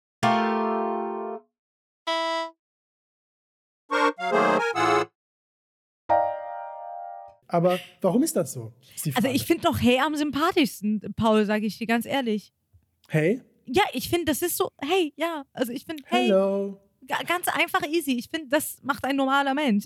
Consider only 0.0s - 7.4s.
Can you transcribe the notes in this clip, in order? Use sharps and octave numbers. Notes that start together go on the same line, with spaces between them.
A3 F4 G4 A#4
E4
D4 A#4 C5 C#6
F#3 F5
D#3 F#3 A3 A#3 G#4 C5
A#4 G#5
A2 E3 F4 G#4 F#5 E6
D5 D#5 F5 G5 A#5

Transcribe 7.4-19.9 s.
Aber warum ist das so? Ist Also ich finde doch Hey am sympathischsten, Paul, sage ich dir ganz ehrlich. Hey, Ja, ich finde, das ist so, hey, ja. Also ich finde, hey, hello. ga- ganz einfach easy. Ich finde, das macht ein normaler Mensch.